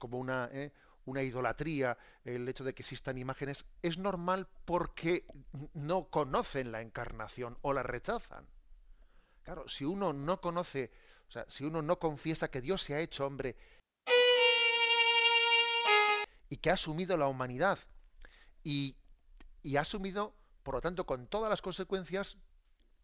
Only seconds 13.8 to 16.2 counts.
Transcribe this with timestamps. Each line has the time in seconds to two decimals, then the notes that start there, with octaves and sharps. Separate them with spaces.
14.08 B4
14.38 A#4
15.85 G#4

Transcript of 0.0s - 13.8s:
como una, una idolatría, el hecho de que existan imágenes, es normal porque no conocen la encarnación o la rechazan. Claro, si uno no conoce, o sea, si uno no confiesa que Dios se ha hecho hombre